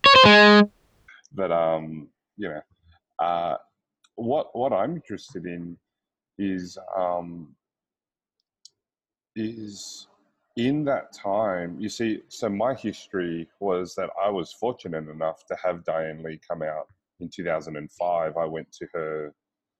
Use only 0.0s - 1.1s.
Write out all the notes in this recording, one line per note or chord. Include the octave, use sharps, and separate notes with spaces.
C#5
C5
G#3